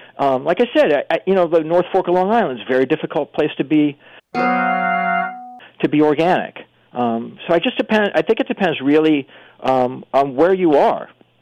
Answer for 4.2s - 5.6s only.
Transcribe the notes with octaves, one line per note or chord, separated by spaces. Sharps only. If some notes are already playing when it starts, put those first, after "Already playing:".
F#3 B3 C5 F5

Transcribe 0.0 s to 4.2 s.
um, like I said, I, I, you know, the North Fork of Long Island is a very difficult place to be